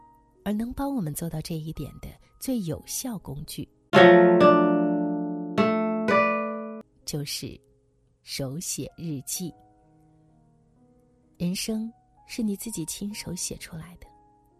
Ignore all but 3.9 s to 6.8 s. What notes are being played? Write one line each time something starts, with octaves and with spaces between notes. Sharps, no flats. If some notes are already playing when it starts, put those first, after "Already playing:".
F3 F#3 A3 F4
D4
A3
B4 D5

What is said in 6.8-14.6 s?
就是手写日记。人生是你自己亲手写出来的，